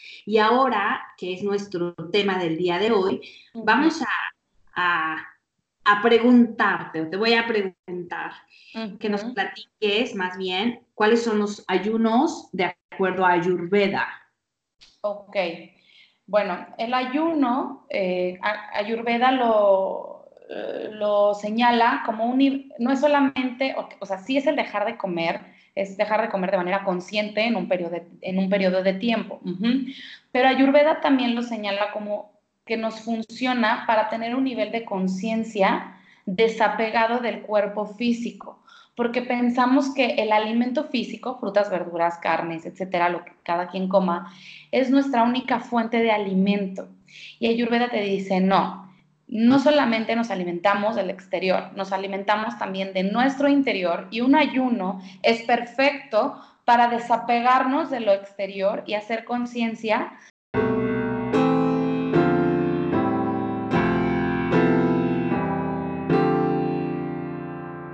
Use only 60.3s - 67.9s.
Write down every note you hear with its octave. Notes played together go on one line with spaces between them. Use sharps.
C2 B2 A3
E3 A3 C4
E2 D3 F3 C4 F4
A2 G3 C4 E4
D2 C3 F3 C4
C3 F3 B3 E4 A4
F2 E3 G3
D3 F3 A3 C4 G4